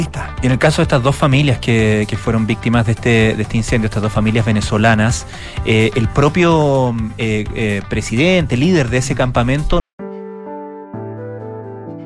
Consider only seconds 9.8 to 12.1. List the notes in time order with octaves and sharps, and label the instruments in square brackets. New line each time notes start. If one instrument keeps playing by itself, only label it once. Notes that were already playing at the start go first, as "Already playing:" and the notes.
[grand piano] G3 [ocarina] A4
[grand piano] D4
[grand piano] A2 [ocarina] G4
[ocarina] B4
[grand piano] B3 [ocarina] A4
[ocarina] G4
[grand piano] E3 [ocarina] D4